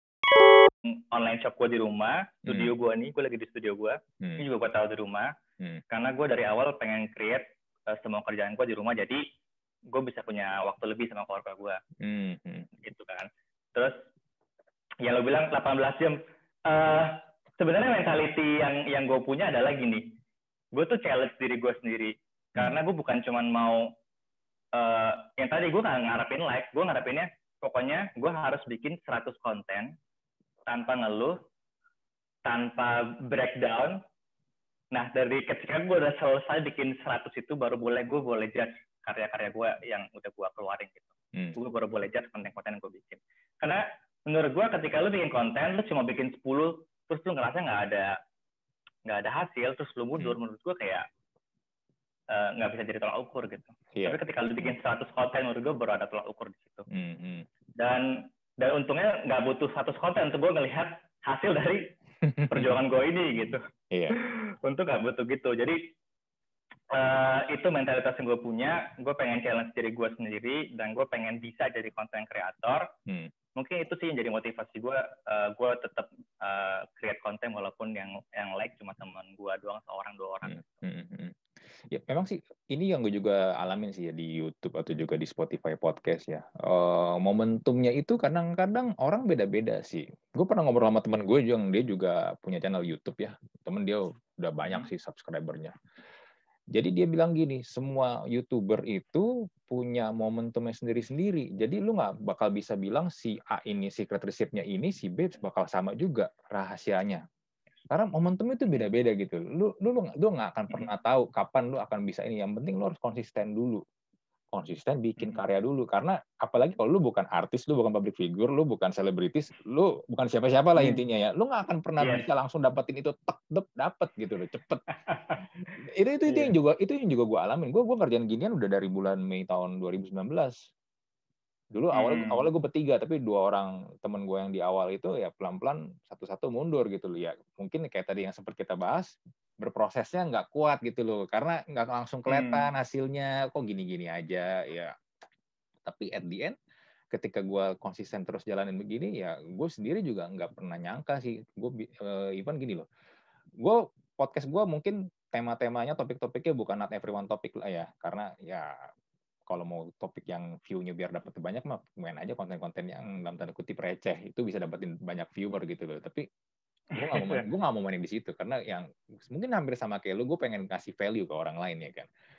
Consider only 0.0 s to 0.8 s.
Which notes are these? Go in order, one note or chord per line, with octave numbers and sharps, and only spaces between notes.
G4 A4 C#5 B5 C#6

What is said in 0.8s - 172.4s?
online shop gue di rumah studio gue nih gue lagi di studio gue ini Hmm. juga gue tahu di rumah Hmm. karena gue dari awal pengen create eh, semua kerjaan gue di rumah jadi gue bisa punya waktu lebih sama keluarga gue Hmm. Hmm. gitu kan. Terus ya lo bilang 18 jam. Eh sebenarnya mentality yang yang gue punya adalah gini. Gue tuh challenge diri gue sendiri. Karena gue bukan cuman mau eh yang tadi gue nggak ngarepin like, gue ngarepinnya pokoknya gue harus bikin 100 konten tanpa ngeluh, tanpa breakdown. Nah dari ketika gue udah selesai bikin 100 itu baru boleh gue boleh judge karya-karya gue yang udah gue keluarin gitu Hmm. gue baru boleh judge konten-konten yang gue bikin. Karena menurut gue ketika lu bikin konten, lu cuma bikin 10, terus lu ngerasa nggak ada nggak ada hasil, terus lu mundur, Hmm. menurut gue kayak eh, nggak bisa jadi tolak ukur gitu. Iya. Tapi ketika lu bikin 100 konten, menurut gue baru ada tolak ukur di situ. Hmm. Hmm. Dan dan untungnya nggak butuh 100 konten untuk gue ngelihat hasil dari perjuangan gue ini gitu. Iya. Untuk nggak butuh gitu. Jadi eh, itu mentalitas yang gue punya. Gue pengen challenge diri gue sendiri dan gue pengen bisa jadi konten kreator. Hmm. mungkin itu sih yang jadi motivasi gue uh, gue tetap uh, create konten walaupun yang yang like cuma teman gue doang seorang dua orang hmm, hmm, hmm. Ya memang sih ini yang gue juga alamin sih ya di YouTube atau juga di Spotify podcast ya uh, momentumnya itu kadang-kadang orang beda-beda sih gue pernah ngobrol sama teman gue yang dia juga punya channel YouTube ya temen dia udah banyak sih subscribernya jadi dia bilang gini, semua youtuber itu punya momentumnya sendiri-sendiri. Jadi lu nggak bakal bisa bilang si A ini secret recipe-nya ini, si B bakal sama juga rahasianya. Karena momentum itu beda-beda gitu. Lu lu lu, lu nggak akan pernah tahu kapan lu akan bisa ini. Yang penting lu harus konsisten dulu. Konsisten bikin karya dulu. Karena apalagi kalau lu bukan artis lu bukan public figure lu bukan selebritis lu bukan siapa-siapa lah intinya ya. Lu nggak akan pernah yeah. bisa langsung dapetin itu tek dep dapet gitu loh cepet. Itu itu itu yeah. yang juga itu yang juga gue alamin. Gue gue ngerjain ginian udah dari bulan Mei tahun 2019 dulu awal hmm. awalnya gue bertiga tapi dua orang temen gue yang di awal itu ya pelan pelan satu satu mundur gitu loh. Ya mungkin kayak tadi yang sempat kita bahas berprosesnya nggak kuat gitu loh. Karena nggak langsung kelihatan hmm. hasilnya kok gini-gini aja ya. Tapi at the end ketika gue konsisten terus jalanin begini ya gue sendiri juga nggak pernah nyangka sih. Gue uh, even gini loh. Gue podcast gue mungkin tema-temanya topik-topiknya bukan not everyone topik lah ya. Karena ya kalau mau topik yang view-nya biar dapat banyak mah main aja konten-konten yang dalam tanda kutip receh itu bisa dapetin banyak viewer gitu loh tapi gue gak mau main, gue gak mau main di situ karena yang mungkin hampir sama kayak lu gue pengen kasih value ke orang lain ya kan